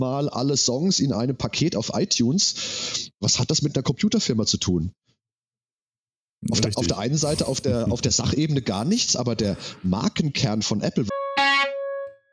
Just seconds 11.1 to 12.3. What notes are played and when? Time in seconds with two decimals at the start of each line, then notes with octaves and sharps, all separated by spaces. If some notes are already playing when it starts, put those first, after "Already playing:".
Already playing: C#5
11.38 C#4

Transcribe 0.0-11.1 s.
Mal alle Songs in einem Paket auf iTunes, was hat das mit einer Computerfirma zu tun? Auf der, auf der, einen Seite auf der, auf der Sachebene gar nichts, aber der Markenkern von Apple,